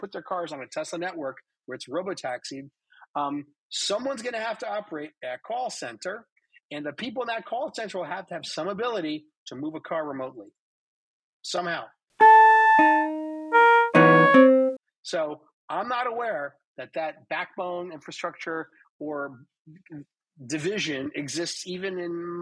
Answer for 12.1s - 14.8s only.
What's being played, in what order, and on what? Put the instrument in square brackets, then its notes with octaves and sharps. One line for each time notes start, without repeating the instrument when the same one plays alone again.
[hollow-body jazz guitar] A4 [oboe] A5
[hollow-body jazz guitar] D#4
[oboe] A#4
[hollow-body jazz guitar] E3 B3 D#4 [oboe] C#5
[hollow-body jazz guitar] C4